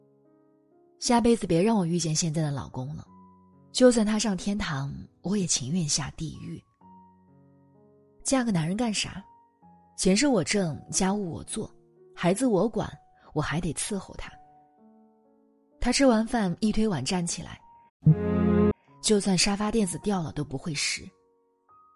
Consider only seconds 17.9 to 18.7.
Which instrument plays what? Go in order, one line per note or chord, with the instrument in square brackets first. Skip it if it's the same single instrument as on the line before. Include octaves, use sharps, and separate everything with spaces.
[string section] F2 F3 G#3 [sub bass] D#3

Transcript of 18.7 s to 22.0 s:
就算沙发垫子掉了都不会湿。